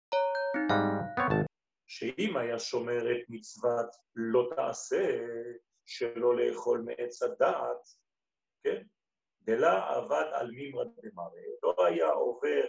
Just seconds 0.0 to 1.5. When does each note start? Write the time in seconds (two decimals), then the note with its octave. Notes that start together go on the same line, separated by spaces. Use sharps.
0.12 C#5 A#5
0.35 G6
0.54 C4 D#4
0.69 G#2 G3 F5 F#6
1.17 B3 C4 C#5
1.30 G#1 A5